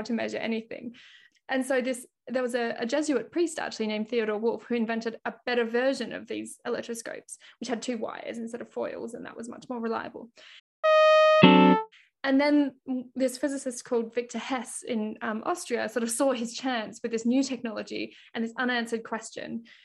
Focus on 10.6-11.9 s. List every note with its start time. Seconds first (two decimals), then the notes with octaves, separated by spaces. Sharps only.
10.85 D#5
11.43 F#3 C4 D4 A4